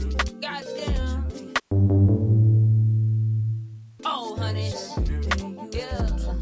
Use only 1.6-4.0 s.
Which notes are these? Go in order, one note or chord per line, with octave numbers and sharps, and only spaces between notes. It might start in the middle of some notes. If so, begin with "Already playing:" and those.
G2
G2
A2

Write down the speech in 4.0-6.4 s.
Oh, honeys. Yeah.